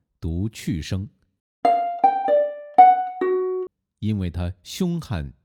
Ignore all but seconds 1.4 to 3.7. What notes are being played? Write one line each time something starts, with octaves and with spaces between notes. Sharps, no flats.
F5
G5
D5
F#5
F#4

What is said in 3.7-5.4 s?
因为他凶悍。